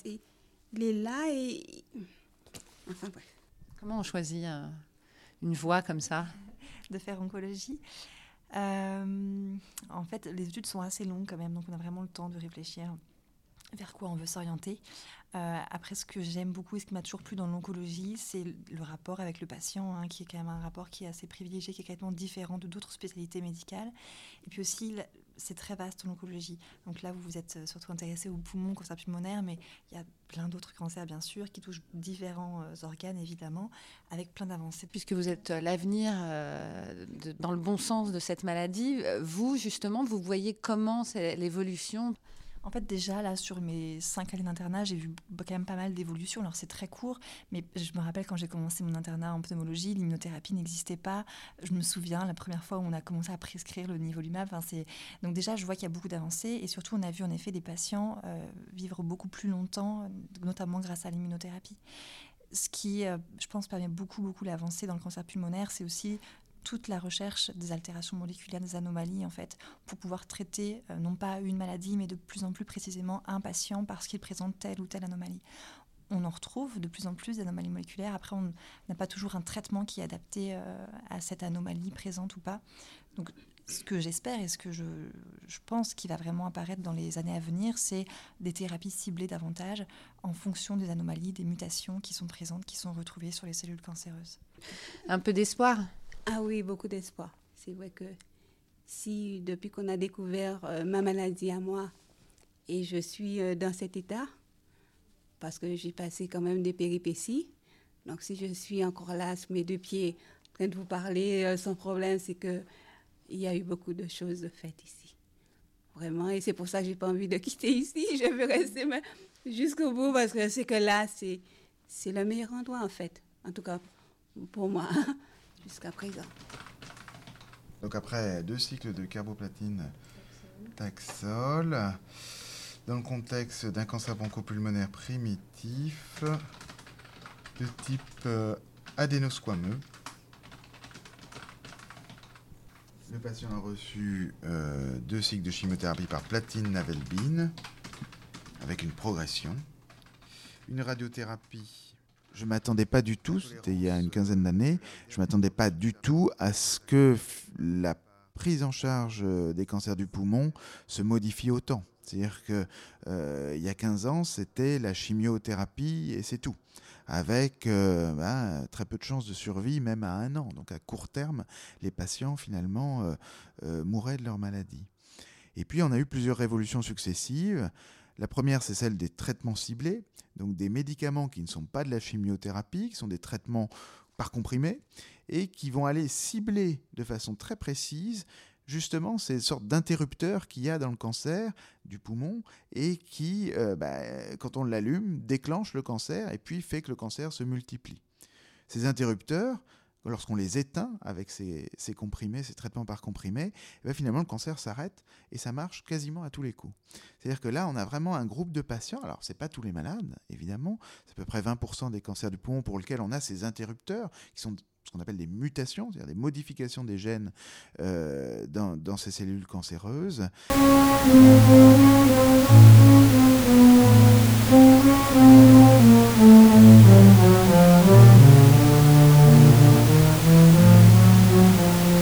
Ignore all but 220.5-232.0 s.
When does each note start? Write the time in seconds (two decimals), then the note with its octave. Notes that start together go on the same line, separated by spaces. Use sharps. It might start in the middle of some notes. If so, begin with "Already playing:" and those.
Already playing: C#4
221.11 A2 C4
221.44 C4
221.79 C#4
222.13 C4
222.46 A2 C#4
222.80 C#4
223.14 C4
223.47 B3
223.81 A2
224.49 C4
224.83 C#4
225.17 A#2 C4
225.50 C4
225.84 A#3
226.18 A3
226.52 A2 A3
226.86 G3
227.20 F#3
227.53 F3
227.87 A#2 G3
228.21 C#3
228.55 D3
229.23 A#2
229.56 D3
229.90 D#3
230.24 E3
230.57 A2 F3
230.92 F#3
231.26 F#3
231.59 F3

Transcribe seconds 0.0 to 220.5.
il est là et. Enfin bref. Comment on choisit euh, une voie comme ça? De faire oncologie en fait, les études sont assez longues quand même, donc on a vraiment le temps de réfléchir vers quoi on veut s'orienter. Euh, après, ce que j'aime beaucoup et ce qui m'a toujours plu dans l'oncologie, c'est le rapport avec le patient, hein, qui est quand même un rapport qui est assez privilégié, qui est complètement différent de d'autres spécialités médicales. Et puis aussi, c'est très vaste l'oncologie. Donc là, vous vous êtes surtout intéressé au poumon, cancer pulmonaire, mais il y a plein d'autres cancers, bien sûr, qui touchent différents euh, organes, évidemment, avec plein d'avancées. Puisque vous êtes euh, l'avenir dans le bon sens de cette maladie, vous, justement, vous voyez comment c'est l'évolution? En fait, déjà, là, sur mes cinq années d'internat, j'ai vu quand même pas mal d'évolutions. Alors, c'est très court, mais je me rappelle quand j'ai commencé mon internat en pneumologie, l'immunothérapie n'existait pas. Je me souviens, la première fois où on a commencé à prescrire le nivolumab. Enfin, Donc, déjà, je vois qu'il y a beaucoup d'avancées. Et surtout, on a vu en effet des patients euh, vivre beaucoup plus longtemps, notamment grâce à l'immunothérapie ce qui, euh, je pense, permet beaucoup, beaucoup l'avancée dans le cancer pulmonaire, c'est aussi toute la recherche des altérations moléculaires, des anomalies, en fait, pour pouvoir traiter euh, non pas une maladie, mais de plus en plus précisément un patient parce qu'il présente telle ou telle anomalie. On en retrouve de plus en plus d'anomalies moléculaires. Après, on n'a pas toujours un traitement qui est adapté euh, à cette anomalie présente ou pas. Donc, ce que j'espère et ce que je, je pense qui va vraiment apparaître dans les années à venir, c'est des thérapies ciblées davantage en fonction des anomalies, des mutations qui sont présentes, qui sont retrouvées sur les cellules cancéreuses. Un peu d'espoir ah oui, beaucoup d'espoir. C'est vrai que si depuis qu'on a découvert euh, ma maladie à moi et je suis euh, dans cet état, parce que j'ai passé quand même des péripéties, donc si je suis encore là mes deux pieds en train de vous parler euh, sans problème, c'est que il y a eu beaucoup de choses faites ici. Vraiment, et c'est pour ça que j'ai pas envie de quitter ici. Je veux rester jusqu'au bout parce que c'est que là, c'est, c'est le meilleur endroit en fait. En tout cas, pour moi. jusqu'à présent. Donc après deux cycles de carboplatine taxol, dans le contexte d'un cancer bronchopulmonaire primitif de type euh, adénosquameux, le patient a reçu euh, deux cycles de chimiothérapie par platine navelbine avec une progression, une radiothérapie je m'attendais pas du tout, c'était il y a une quinzaine d'années, je m'attendais pas du tout à ce que la prise en charge euh, des cancers du poumon se modifie autant. C'est-à-dire que euh, il y a 15 ans, c'était la chimiothérapie et c'est tout, avec euh, bah, très peu de chances de survie, même à un an. Donc à court terme, les patients finalement mouraient de leur maladie. Et puis on a eu plusieurs révolutions successives. La première, c'est celle des traitements ciblés, donc des médicaments qui ne sont pas de la chimiothérapie, qui sont des traitements par comprimé, et qui vont aller cibler de façon très précise justement ces sortes d'interrupteurs qu'il y a dans le cancer du poumon et qui, euh, bah, quand on l'allume, déclenche le cancer et puis fait que le cancer se multiplie. Ces interrupteurs, lorsqu'on les éteint avec ces, comprimés, ces traitements par comprimés, eh ben, finalement le cancer s'arrête et ça marche quasiment à tous les coups. C'est-à-dire que là, on a vraiment un groupe de patients, alors ce n'est pas tous les malades, évidemment, c'est à peu près 20% des cancers du poumon pour lesquels on a ces interrupteurs qui sont ce qu'on appelle des mutations, c'est-à-dire des modifications des gènes euh, dans, ces cellules cancéreuses,